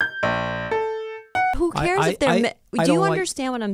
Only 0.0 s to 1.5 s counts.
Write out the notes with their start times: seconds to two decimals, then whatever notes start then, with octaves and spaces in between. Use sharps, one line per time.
0.01 G6
0.23 A#1
0.71 A4
1.35 F#5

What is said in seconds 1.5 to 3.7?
who cares I- if they're? I- mi- I do you don't like- understand what I'm